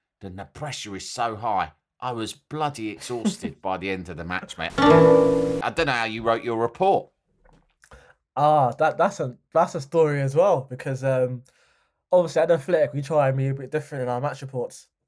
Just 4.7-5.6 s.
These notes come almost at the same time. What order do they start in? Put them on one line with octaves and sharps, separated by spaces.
C#4 D4 A#2 E3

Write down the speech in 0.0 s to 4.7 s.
then the pressure is so high. I was bloody exhausted by the end of the match, mate.